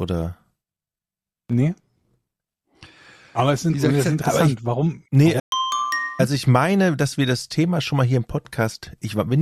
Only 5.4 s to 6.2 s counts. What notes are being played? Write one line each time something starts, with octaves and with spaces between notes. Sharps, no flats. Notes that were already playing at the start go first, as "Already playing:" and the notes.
C6
D6
A#6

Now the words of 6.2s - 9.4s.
also ich meine, dass wir das Thema schon mal hier im Podcast, ich war- bin